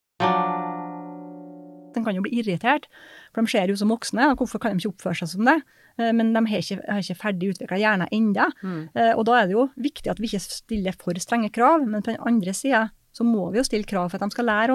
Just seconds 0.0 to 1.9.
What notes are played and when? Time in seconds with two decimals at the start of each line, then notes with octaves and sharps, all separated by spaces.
0.20 F3 F#3 D4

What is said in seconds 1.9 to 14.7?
De kan jo bli irritert, for de ser jo som voksne. og Hvorfor kan de ikke oppføre seg som det? Eh, Men de har ikke, har ikke ferdig utvikla hjerne ennå. Mm. Eh, Og da er det jo viktig at vi ikke stiller for strenge krav, men på den andre sida så må vi jo stille krav for at de skal lære